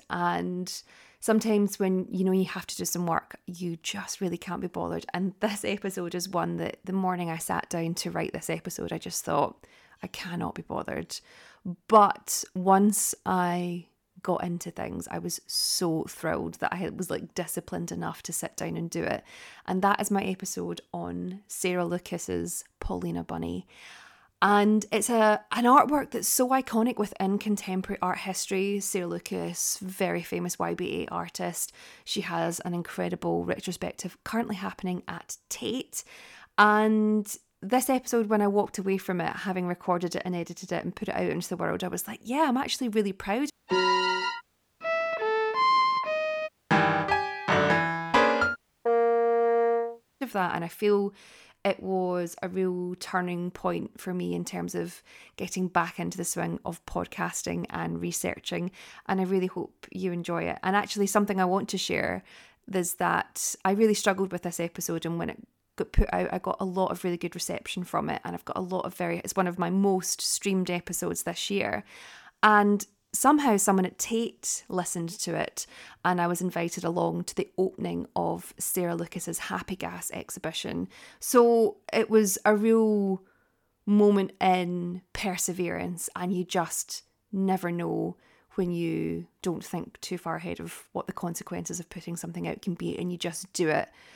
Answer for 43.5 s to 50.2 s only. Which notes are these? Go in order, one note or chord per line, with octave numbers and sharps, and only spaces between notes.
F#3 A#5 B5 F6
E5
A4
C6
D#5
G2 D#3 E3
G4 G#5
G#1 F#2 D3
E3
A#3 C#4 D4 G#4 B4 C5
F6
A#3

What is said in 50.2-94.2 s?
of that. And I feel it was a real turning point for me in terms of getting back into the swing of podcasting and researching. And I really hope you enjoy it. And actually, something I want to share is that I really struggled with this episode. And when it got put out, I got a lot of really good reception from it. And I've got a lot of very, it's one of my most streamed episodes this year. And somehow someone at Tate listened to it, and I was invited along to the opening of Sarah Lucas's Happy Gas exhibition. So it was a real moment in perseverance, and you just never know when you don't think too far ahead of what the consequences of putting something out can be, and you just do it.